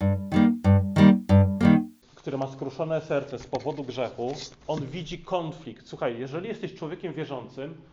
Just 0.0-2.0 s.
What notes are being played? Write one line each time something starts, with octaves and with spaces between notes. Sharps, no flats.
G2
D#3 G3 A#3
G2
D#3 G3 A#3
G2
D#3 G3 A#3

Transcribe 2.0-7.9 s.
który ma skruszone serce z powodu grzechu, on widzi konflikt. Słuchaj, jeżeli jesteś człowiekiem wierzącym,